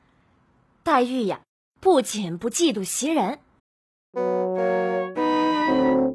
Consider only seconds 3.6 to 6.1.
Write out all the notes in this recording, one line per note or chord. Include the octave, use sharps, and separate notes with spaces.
F#3 B3
A#3 C#5
B3 D#4 B5
D2 F#3 C4